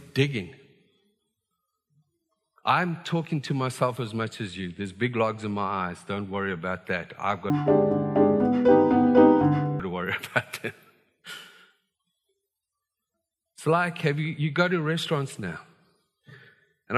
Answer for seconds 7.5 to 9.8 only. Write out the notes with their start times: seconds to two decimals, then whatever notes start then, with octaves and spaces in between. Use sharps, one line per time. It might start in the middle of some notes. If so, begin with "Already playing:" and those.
Already playing: D3
7.66 G#3 D4 G4
7.91 D3
8.16 G#3 D4 G4
8.40 B3
8.65 D#4 G4 B4
8.91 B3
9.15 D#4 G4 B4
9.41 D3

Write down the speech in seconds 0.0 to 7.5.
digging. I'm talking to myself as much as you. There's big logs in my eyes. Don't worry about that. I've got